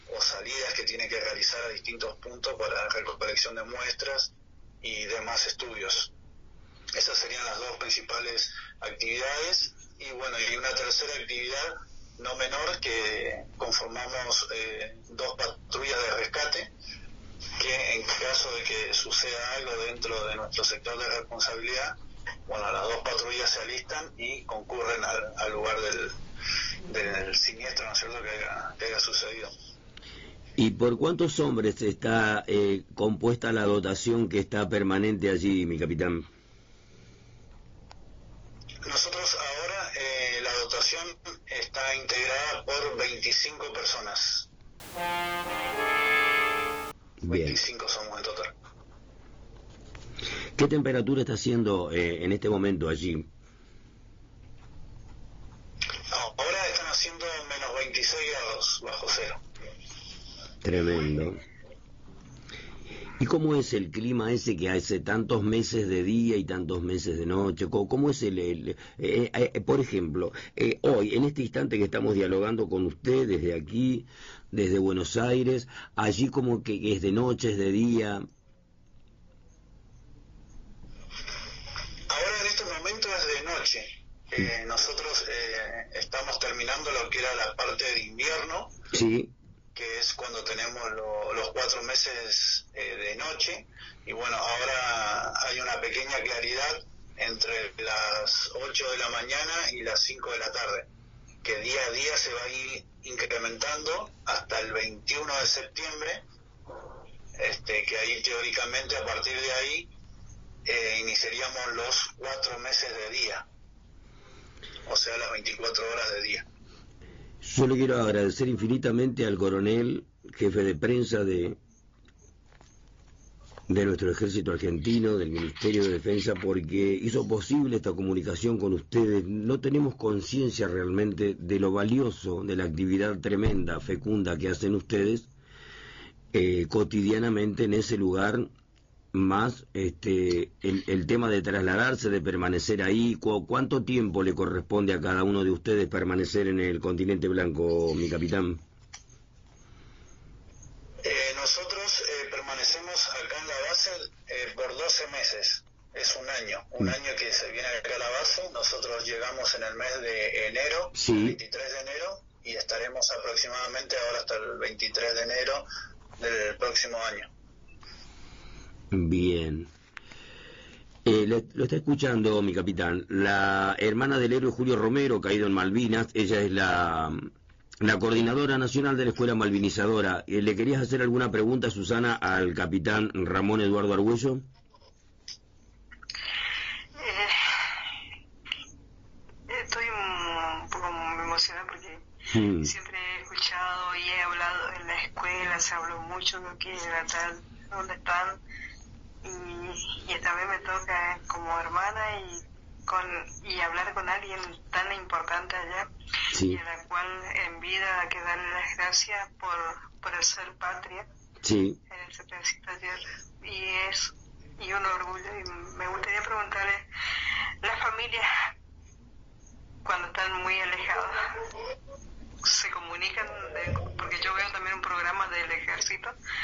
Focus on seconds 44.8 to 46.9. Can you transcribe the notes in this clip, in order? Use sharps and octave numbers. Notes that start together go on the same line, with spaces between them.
F3
D#2 F3
A2 G#3 A#3 D4 G#4 A4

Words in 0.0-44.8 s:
o salidas que tiene que realizar a distintos puntos para la recolección de muestras y demás estudios. Esas serían las dos principales actividades y bueno, y una tercera actividad no menor que conformamos eh, dos patrullas de rescate que en caso de que suceda algo dentro de nuestro sector de responsabilidad, bueno, las dos patrullas se alistan y concurren al, lugar del, del, siniestro, ¿no es cierto?, que haya, que haya sucedido. ¿Y por cuántos hombres está eh, compuesta la dotación que está permanente allí, mi capitán? Nosotros ahora eh, la dotación está integrada por 25 personas.